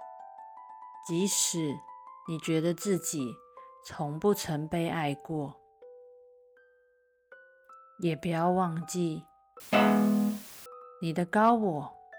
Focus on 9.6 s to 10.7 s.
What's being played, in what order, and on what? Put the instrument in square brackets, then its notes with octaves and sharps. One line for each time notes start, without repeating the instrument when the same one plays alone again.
[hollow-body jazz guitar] G#3 B3 E5 F#5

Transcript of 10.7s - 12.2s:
你的高我、